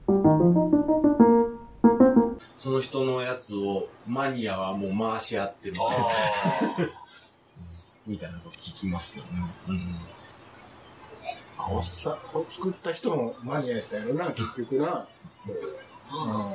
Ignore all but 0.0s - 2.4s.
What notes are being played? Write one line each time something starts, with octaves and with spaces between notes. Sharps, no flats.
G3
D#3
F3
D#4
D4
D#4
D4
A#3
A#3
C4
A#3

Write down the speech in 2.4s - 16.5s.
その人のやつをマニアはもう回し合ってみたいな、あみたいなこと聞きますけどね。うん。おっさん、これ作った人もマニアやったよな、結局な。